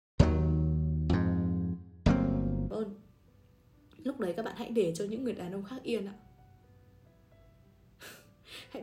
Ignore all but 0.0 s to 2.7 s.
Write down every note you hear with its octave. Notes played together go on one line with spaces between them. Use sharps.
D#2 D#3 F3 F#3
F2 G#2
G1 F#3 A#3 C4